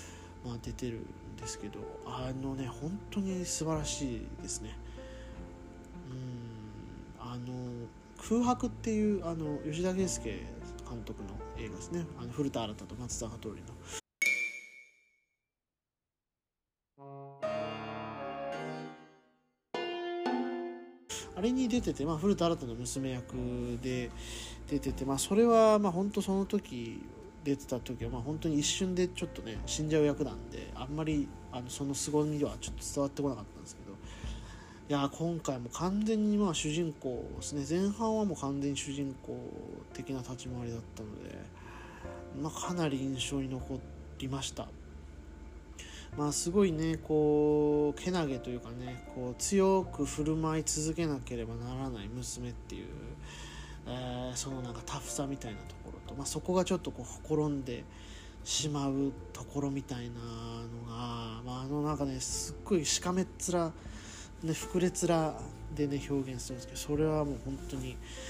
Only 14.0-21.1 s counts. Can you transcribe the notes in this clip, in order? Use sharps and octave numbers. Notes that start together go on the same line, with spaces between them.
C#7 D7
C#3
D2 A2 D#3 D#4 D#5 F5
C#4 G4 C#5 F5
D#3 B3 G4
F4 B4
B3 C4 A5